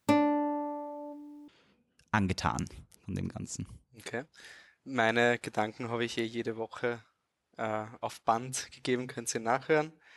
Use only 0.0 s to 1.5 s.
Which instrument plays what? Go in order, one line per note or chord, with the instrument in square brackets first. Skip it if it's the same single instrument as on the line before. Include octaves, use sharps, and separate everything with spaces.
[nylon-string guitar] D4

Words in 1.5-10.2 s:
angetan von dem Ganzen. Okay. Meine Gedanken habe ich eh jede Woche äh, auf Band gegeben, könnt ihr nachhören.